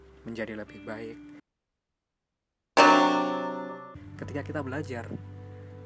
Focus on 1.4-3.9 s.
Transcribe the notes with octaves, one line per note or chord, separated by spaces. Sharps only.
C3 F#3 D4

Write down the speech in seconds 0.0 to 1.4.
menjadi lebih baik